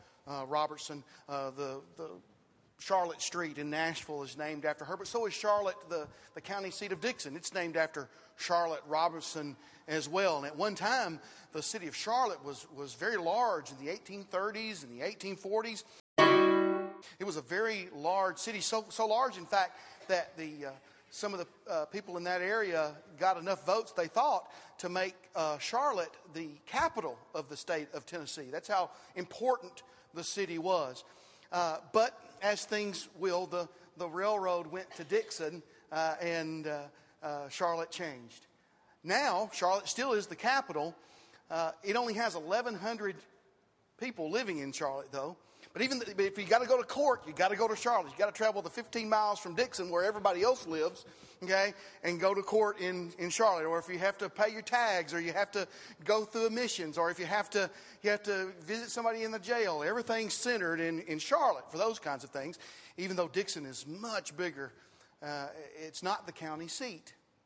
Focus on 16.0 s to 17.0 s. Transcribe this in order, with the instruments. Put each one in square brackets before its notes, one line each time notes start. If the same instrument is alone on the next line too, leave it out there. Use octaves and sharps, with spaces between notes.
[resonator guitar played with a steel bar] G3 E4 F#4 D#5